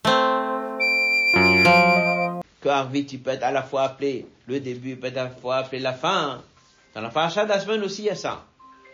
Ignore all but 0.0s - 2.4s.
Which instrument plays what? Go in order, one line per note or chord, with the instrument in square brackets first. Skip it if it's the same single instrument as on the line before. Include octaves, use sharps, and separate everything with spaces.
[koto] A3 C4
[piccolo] D7
[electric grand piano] F#2 F4
[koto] F3 [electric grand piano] F#3
[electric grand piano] D#5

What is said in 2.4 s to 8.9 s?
que Arvit, il peut être à la fois appelé le début, peut être à la fois appelé la fin. Dans la paracha de la semaine aussi, il y a ça.